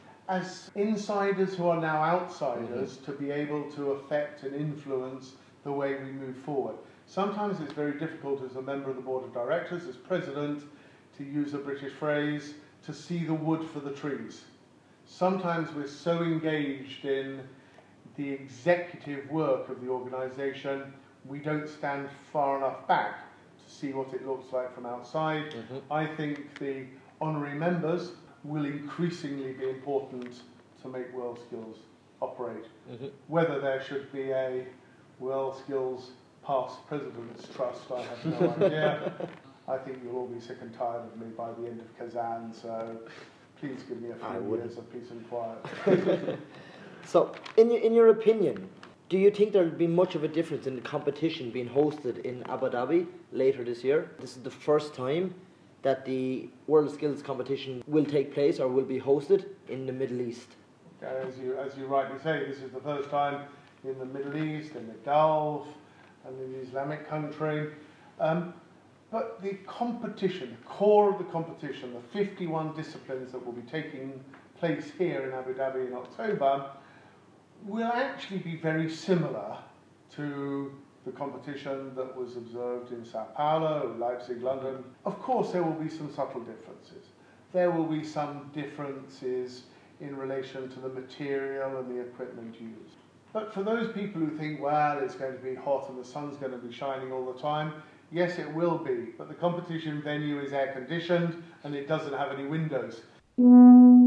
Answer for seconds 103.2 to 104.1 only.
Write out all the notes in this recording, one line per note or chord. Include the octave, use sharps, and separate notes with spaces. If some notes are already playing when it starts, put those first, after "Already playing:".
B3